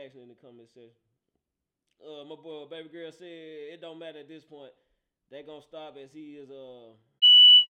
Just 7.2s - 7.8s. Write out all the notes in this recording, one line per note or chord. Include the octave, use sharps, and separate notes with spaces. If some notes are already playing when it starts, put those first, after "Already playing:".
F#7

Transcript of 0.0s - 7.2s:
action in the comment section. Uh, my boy, baby girl said it don't matter at this point. They gonna stop as he is. Uh,